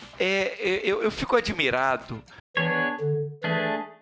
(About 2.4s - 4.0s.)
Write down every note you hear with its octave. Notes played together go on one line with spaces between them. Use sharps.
E3 B3 D4 G#4 C#5
D3
E3 A3 D4 G#4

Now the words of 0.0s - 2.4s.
é, é, eu, eu fico admirado